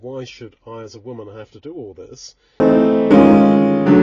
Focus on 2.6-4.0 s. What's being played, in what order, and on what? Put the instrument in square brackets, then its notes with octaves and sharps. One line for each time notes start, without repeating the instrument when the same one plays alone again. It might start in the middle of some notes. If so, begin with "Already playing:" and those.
Already playing: [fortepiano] E3 A3 C4 D#4
D#3 G#3 C#4 F4
D3 F#3 A3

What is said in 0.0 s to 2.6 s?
why should I as a woman have to do all this?